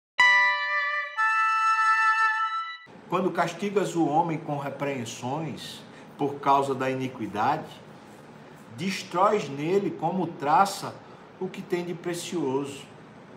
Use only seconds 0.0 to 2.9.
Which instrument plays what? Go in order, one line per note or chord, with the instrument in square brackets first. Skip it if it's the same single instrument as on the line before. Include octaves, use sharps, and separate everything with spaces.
[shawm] D5 [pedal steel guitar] B5
[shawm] A5 [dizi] E6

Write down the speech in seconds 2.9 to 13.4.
Quando castigas o homem com repreensões, por causa da iniquidade, destróis nele como traça o que tem de precioso.